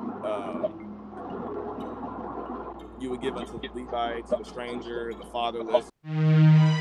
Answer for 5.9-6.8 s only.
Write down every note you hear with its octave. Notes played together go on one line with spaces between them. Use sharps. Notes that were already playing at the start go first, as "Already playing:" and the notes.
D#3
B5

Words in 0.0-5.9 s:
Uh, you would give unto the Levite, to the stranger, the fatherless,